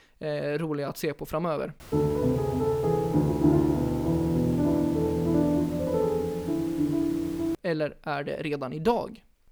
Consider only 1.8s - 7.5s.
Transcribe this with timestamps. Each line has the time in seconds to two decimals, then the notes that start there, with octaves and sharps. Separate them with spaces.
1.92 D2 A4
2.15 B4
2.22 C3
2.37 G#4
2.53 C3
2.60 A4
2.83 E3 G#4
3.13 D2
3.28 F4
3.41 D2 E4
3.52 F4
3.73 B2 E4
4.04 E2 E4
4.34 B2
4.58 D4
4.64 B2 E4
4.95 E2 A4
5.25 E2 E4
5.34 D4
5.41 E4
5.56 F2 F4
5.72 D5
5.79 C5
5.86 F2 B4
5.94 A4
6.02 G#4
6.17 F2
6.47 D3 E4
6.78 D3
6.92 E4
7.08 F2
7.39 E4